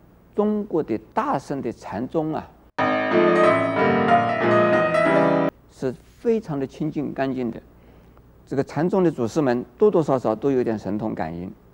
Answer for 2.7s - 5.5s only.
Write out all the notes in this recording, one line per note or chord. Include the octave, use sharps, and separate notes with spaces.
G#1
G#2 F3 A3
D5
D#5
A1 E5
G2 D3 G3 A#3
A#1 F5
E5
A#2 F3 G#3
D#5
E2 D#5
E5
C#3 E3 G3
D5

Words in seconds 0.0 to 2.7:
中国的大圣的禅宗啊